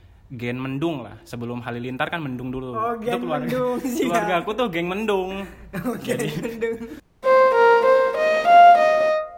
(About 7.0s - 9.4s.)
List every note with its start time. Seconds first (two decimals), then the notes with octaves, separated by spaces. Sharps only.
7.24 C5
7.55 A#4
7.86 C5
8.17 D#5
8.48 F5
8.78 D#5